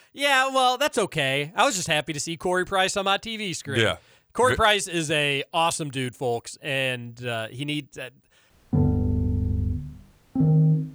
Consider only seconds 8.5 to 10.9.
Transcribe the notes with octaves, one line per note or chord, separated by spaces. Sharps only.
D1 G2 D3 B3
D#3 C4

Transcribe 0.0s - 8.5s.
Yeah, well, that's okay. I was just happy to see Corey Price on my TV screen. Yeah. Corey Ve- Price is a awesome dude, folks, and uh, he needs. Uh,